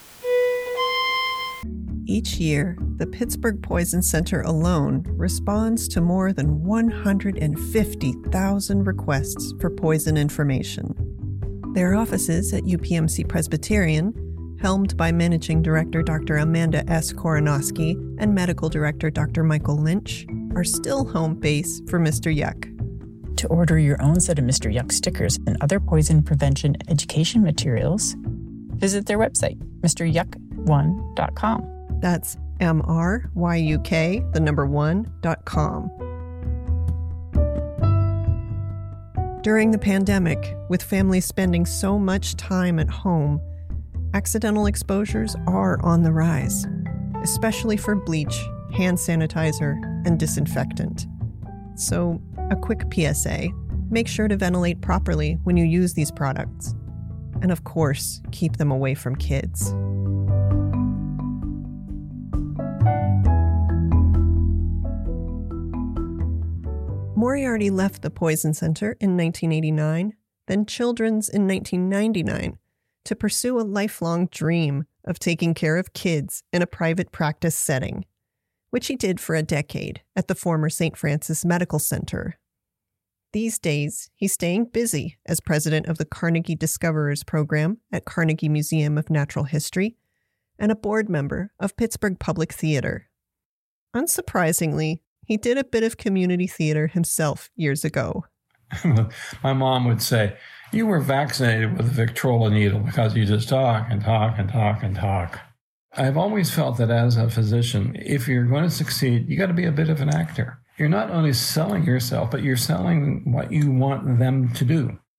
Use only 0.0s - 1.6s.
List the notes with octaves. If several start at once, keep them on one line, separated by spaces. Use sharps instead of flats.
B4
C6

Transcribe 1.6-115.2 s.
Each year, the Pittsburgh Poison Center alone responds to more than 150,000 requests for poison information. Their offices at UPMC Presbyterian, helmed by Managing Director Dr. Amanda S. Korenoski and Medical Director Dr. Michael Lynch, are still home base for Mr. Yuck. To order your own set of Mr. Yuck stickers and other poison prevention education materials, visit their website, MrYuck1.com. That's M R Y U K, the number one, dot com. During the pandemic, with families spending so much time at home, accidental exposures are on the rise, especially for bleach, hand sanitizer, and disinfectant. So, a quick PSA make sure to ventilate properly when you use these products. And of course, keep them away from kids. Moriarty left the Poison Center in 1989, then Children's in 1999, to pursue a lifelong dream of taking care of kids in a private practice setting, which he did for a decade at the former St. Francis Medical Center. These days, he's staying busy as president of the Carnegie Discoverers Program at Carnegie Museum of Natural History and a board member of Pittsburgh Public Theater. Unsurprisingly, he did a bit of community theater himself years ago. My mom would say, You were vaccinated with a Victrola needle because you just talk and talk and talk and talk. I've always felt that as a physician, if you're going to succeed, you got to be a bit of an actor. You're not only selling yourself, but you're selling what you want them to do.